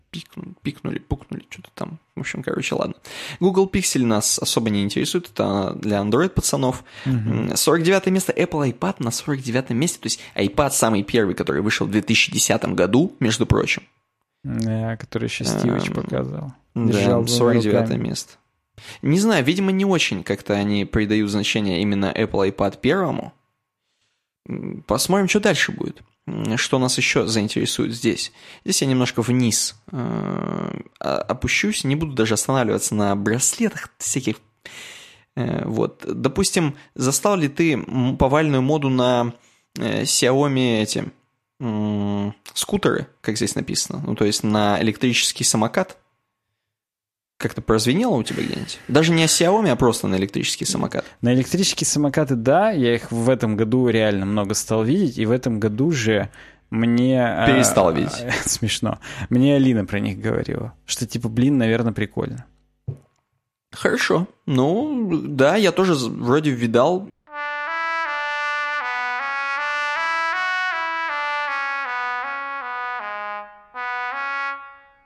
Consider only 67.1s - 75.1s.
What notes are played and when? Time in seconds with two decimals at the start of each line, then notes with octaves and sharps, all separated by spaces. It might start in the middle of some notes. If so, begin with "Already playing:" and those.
67.30 D4
67.68 E4
68.06 D4
68.81 B3
69.20 C#4
69.58 D4
69.96 E4
70.33 F#4
70.72 E4
71.09 D4
71.48 C#4
71.86 B3
72.24 C#4
72.62 B3
73.00 G#3
73.75 B3
74.13 C#4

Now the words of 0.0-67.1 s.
Пикнули, пикнули, пукнули, что-то там. В общем, короче, ладно. Google Pixel нас особо не интересует, это для Android пацанов. Угу. 49 место Apple iPad на 49 месте, то есть iPad самый первый, который вышел в 2010 году, между прочим. Да, который еще Стивич эм, показывал. Да, 49 место. Не знаю, видимо, не очень как-то они придают значение именно Apple iPad первому. Посмотрим, что дальше будет. Что нас еще заинтересует здесь? Здесь я немножко вниз э, а, опущусь, не буду даже останавливаться на браслетах всяких. Э, вот, допустим, застал ли ты повальную моду на э, Xiaomi эти скутеры, как здесь написано, ну то есть на электрический самокат? Как-то прозвенело у тебя где-нибудь? Даже не о Xiaomi, а просто на электрический самокат. На электрические самокаты, да. Я их в этом году реально много стал видеть. И в этом году же мне... А, Перестал а, видеть. Смешно. Мне Алина про них говорила. Что типа, блин, наверное, прикольно. Хорошо. Ну, да, я тоже вроде видал,